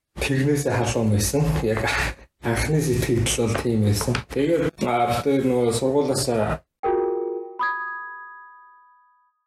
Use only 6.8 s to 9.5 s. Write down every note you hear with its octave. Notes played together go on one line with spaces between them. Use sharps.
F4 F#4 G#4 A#4 G5
B5 D#6 G#6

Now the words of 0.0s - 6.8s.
тэрнээсээ халуун байсан. Яг анхны сэтгэл бол тийм байсан. Тэгээд бид нөгөө сургуулаасаа